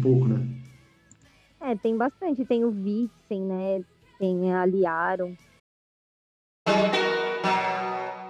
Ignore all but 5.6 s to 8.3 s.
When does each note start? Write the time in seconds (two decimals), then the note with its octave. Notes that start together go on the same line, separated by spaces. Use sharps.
6.66 E3 F#3 G#3
6.93 B3 F#4 A#4
7.44 B2 F#3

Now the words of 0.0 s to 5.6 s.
pouco, né? É, tem bastante. Tem o Vixen, né? Tem a Liaron.